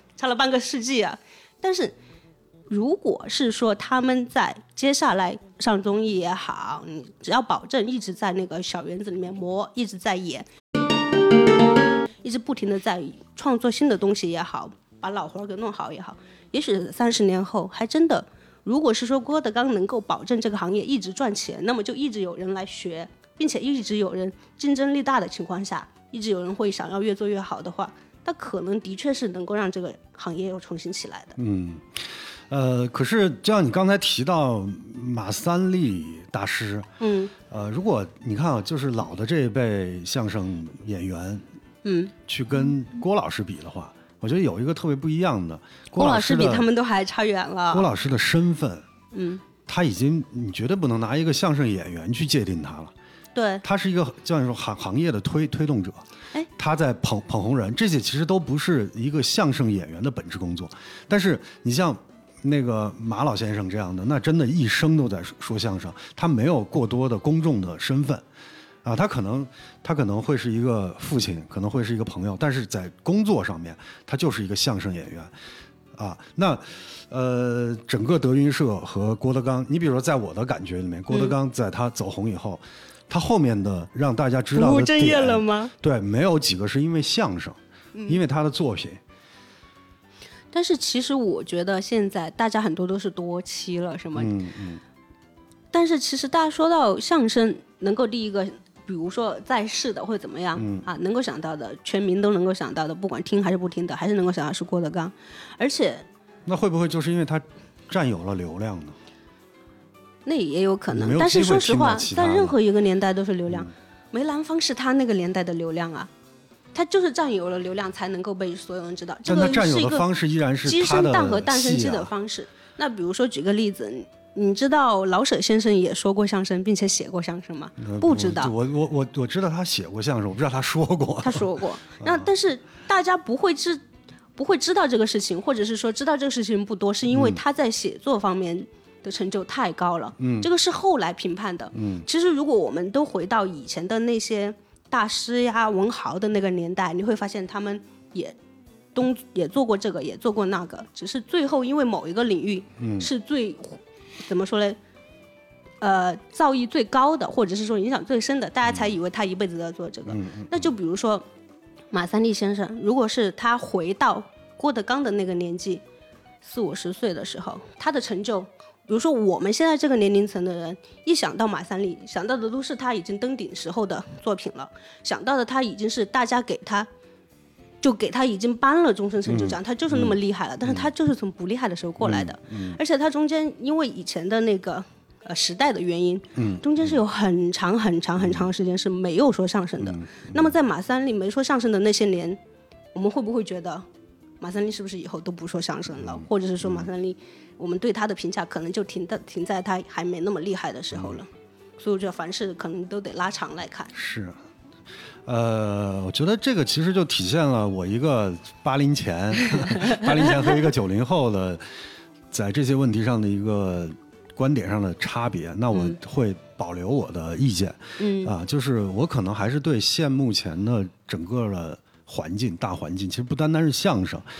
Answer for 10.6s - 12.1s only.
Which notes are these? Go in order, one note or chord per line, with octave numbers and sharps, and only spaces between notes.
D4
A#5
G4
A#3
A4
A#3
C#4